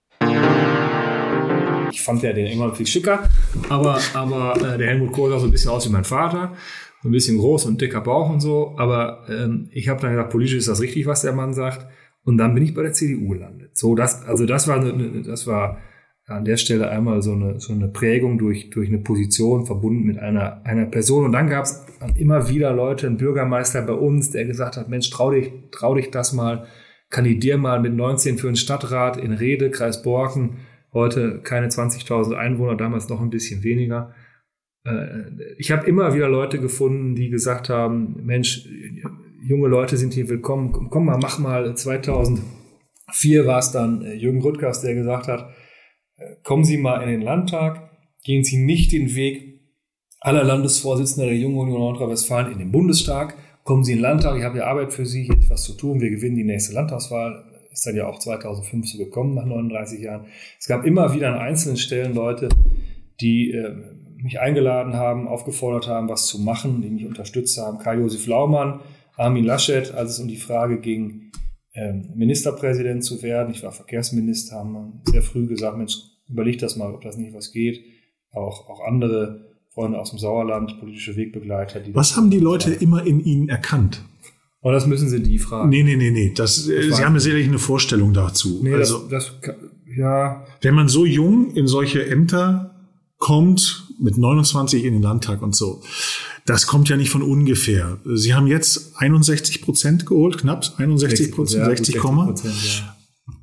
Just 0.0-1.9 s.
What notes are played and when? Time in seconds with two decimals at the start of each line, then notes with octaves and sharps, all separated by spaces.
0.21 A#2 D3
0.36 D3
0.43 C3 D#3
1.32 C3 D#3
1.49 D3 F3
1.66 D3 F3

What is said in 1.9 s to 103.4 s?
Ich fand ja den irgendwann viel schicker, aber, aber äh, der Helmut Kohl sah so ein bisschen aus wie mein Vater, so ein bisschen groß und dicker Bauch und so. Aber ähm, ich habe dann gesagt, politisch ist das richtig, was der Mann sagt. Und dann bin ich bei der CDU gelandet. So, das, also das war, eine, das war an der Stelle einmal so eine, so eine Prägung durch, durch eine Position verbunden mit einer, einer Person. Und dann gab es immer wieder Leute, ein Bürgermeister bei uns, der gesagt hat, Mensch, trau dich, trau dich das mal, kandidier mal mit 19 für einen Stadtrat in Rede, Kreis Borken. Heute keine 20.000 Einwohner, damals noch ein bisschen weniger. Äh, ich habe immer wieder Leute gefunden, die gesagt haben, Mensch, junge Leute sind hier willkommen. Komm mal, mach mal. 2004 war es dann äh, Jürgen Rüttgers, der gesagt hat, äh, kommen Sie mal in den Landtag, gehen Sie nicht den Weg aller Landesvorsitzender der Jungen Union Nordrhein-Westfalen in den Bundestag, kommen Sie in den Landtag, ich habe ja Arbeit für Sie, hier etwas zu tun, wir gewinnen die nächste Landtagswahl, ist dann ja auch 2005 so gekommen, nach 39 Jahren. Es gab immer wieder an einzelnen Stellen Leute, die äh, mich eingeladen haben, aufgefordert haben, was zu machen, die mich unterstützt haben. Karl-Josef Laumann, Armin Laschet, als es um die Frage ging, ähm, Ministerpräsident zu werden. Ich war Verkehrsminister, haben sehr früh gesagt, Mensch, überleg das mal, ob das nicht was geht. Auch, auch andere Freunde aus dem Sauerland, politische Wegbegleiter. was haben die Leute immer in Ihnen erkannt? Und oh, das müssen Sie die fragen. Nee, nee, nee, nee. Das, das Sie haben ja sicherlich eine Vorstellung dazu. Nee, also, das, das, ja. Wenn man so jung in solche Ämter kommt, mit 29 in den Landtag und so, das kommt ja nicht von ungefähr. Sie haben jetzt 61 Prozent geholt, knapp 61 Prozent, 60, 60, ja.